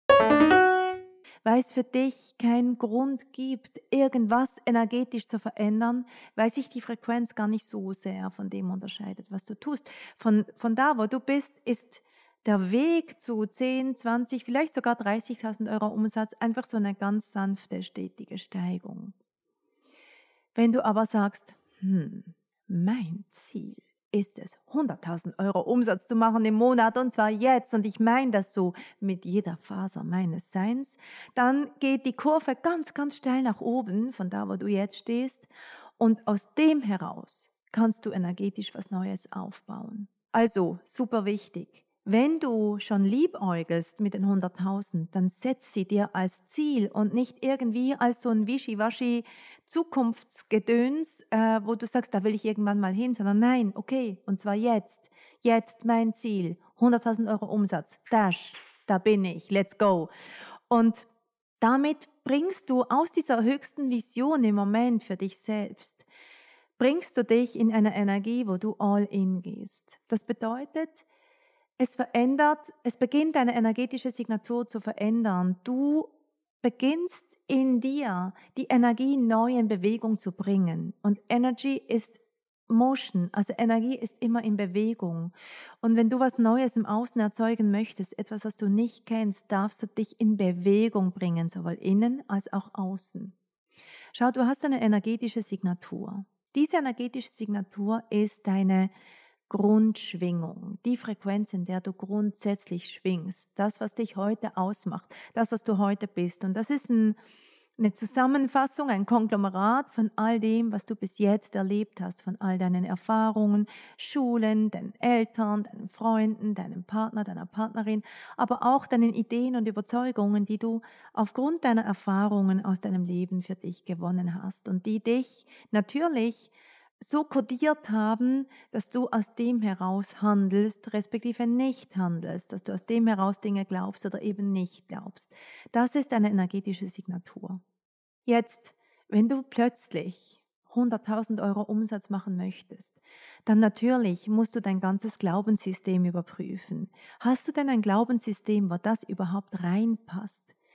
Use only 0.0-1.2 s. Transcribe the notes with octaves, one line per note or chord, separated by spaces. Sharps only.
C#5
A3
D4
D#4
F#4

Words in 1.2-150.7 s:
weil es für dich keinen Grund gibt, irgendwas energetisch zu verändern, weil sich die Frequenz gar nicht so sehr von dem unterscheidet, was du tust. Von, von da, wo du bist, ist der Weg zu 10, 20, vielleicht sogar 30.000 Euro Umsatz einfach so eine ganz sanfte, stetige Steigung. Wenn du aber sagst, hm, mein Ziel ist es, 100.000 Euro Umsatz zu machen im Monat und zwar jetzt und ich meine das so mit jeder Faser meines Seins, dann geht die Kurve ganz, ganz steil nach oben von da, wo du jetzt stehst und aus dem heraus kannst du energetisch was Neues aufbauen. Also super wichtig wenn du schon liebäugelst mit den 100.000, dann setz sie dir als Ziel und nicht irgendwie als so ein Wischiwaschi Zukunftsgedöns, äh, wo du sagst, da will ich irgendwann mal hin, sondern nein, okay, und zwar jetzt. Jetzt mein Ziel. 100.000 Euro Umsatz. Dash. Da bin ich. Let's go. Und damit bringst du aus dieser höchsten Vision im Moment für dich selbst, bringst du dich in eine Energie, wo du all in gehst. Das bedeutet, es verändert, es beginnt deine energetische Signatur zu verändern. Du beginnst in dir die Energie neu in Bewegung zu bringen. Und Energy ist Motion, also Energie ist immer in Bewegung. Und wenn du was Neues im Außen erzeugen möchtest, etwas, was du nicht kennst, darfst du dich in Bewegung bringen, sowohl innen als auch außen. Schau, du hast eine energetische Signatur. Diese energetische Signatur ist deine Grundschwingung, die Frequenz, in der du grundsätzlich schwingst, das, was dich heute ausmacht, das, was du heute bist. Und das ist ein, eine Zusammenfassung, ein Konglomerat von all dem, was du bis jetzt erlebt hast, von all deinen Erfahrungen, Schulen, deinen Eltern, deinen Freunden, deinem Partner, deiner Partnerin, aber auch deinen Ideen und Überzeugungen, die du aufgrund deiner Erfahrungen aus deinem Leben für dich gewonnen hast und die dich natürlich so kodiert haben, dass du aus dem heraus handelst, respektive nicht handelst, dass du aus dem heraus Dinge glaubst oder eben nicht glaubst. Das ist eine energetische Signatur. Jetzt, wenn du plötzlich 100.000 Euro Umsatz machen möchtest, dann natürlich musst du dein ganzes Glaubenssystem überprüfen. Hast du denn ein Glaubenssystem, wo das überhaupt reinpasst?